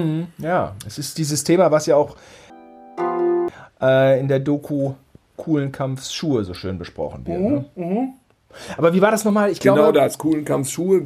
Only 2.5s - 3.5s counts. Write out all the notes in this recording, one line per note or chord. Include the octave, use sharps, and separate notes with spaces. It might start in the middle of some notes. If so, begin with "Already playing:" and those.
Already playing: G3 B3 E4 G5
F3 B3 F4 G4
F4